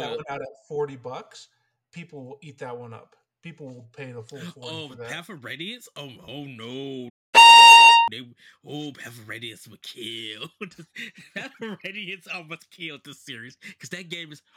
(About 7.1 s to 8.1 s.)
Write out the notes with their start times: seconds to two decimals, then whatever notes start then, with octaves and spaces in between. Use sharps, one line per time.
7.35 A#5